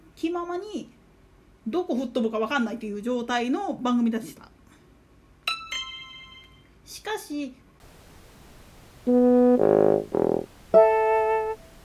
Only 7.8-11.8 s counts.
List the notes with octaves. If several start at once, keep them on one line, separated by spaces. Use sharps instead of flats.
B3
G#1
E1
A4 E5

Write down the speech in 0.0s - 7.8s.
気ままにどこ吹っ飛ぶか分かんないという状態の番組でした。しかし